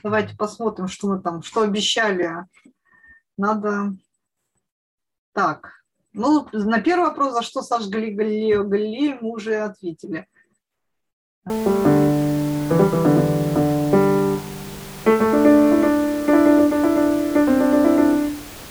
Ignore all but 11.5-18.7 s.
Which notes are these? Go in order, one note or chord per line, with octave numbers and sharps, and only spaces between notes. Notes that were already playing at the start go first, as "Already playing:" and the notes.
Already playing: A3
G3
D3
E3
G3
E3
D3
D3
D3
G3
A3
A3
D4
D4
E4
D4
D4
E4
D4
D4
D4
E4
D4
D4
C4
D4
D4
E4
D4